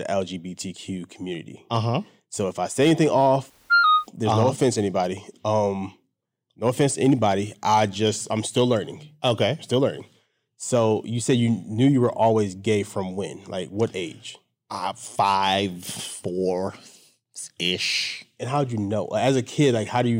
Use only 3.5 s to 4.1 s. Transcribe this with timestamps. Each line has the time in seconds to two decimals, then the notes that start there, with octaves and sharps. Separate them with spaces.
3.70 F6
3.83 D#6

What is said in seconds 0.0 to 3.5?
the LGBTQ community. Uh-huh. So if I say anything off,